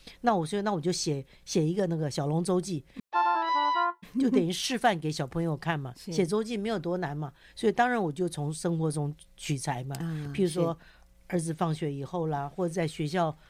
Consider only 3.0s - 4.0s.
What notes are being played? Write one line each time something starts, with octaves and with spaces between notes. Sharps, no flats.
F4 A5
F4
E4
B5
D4
F4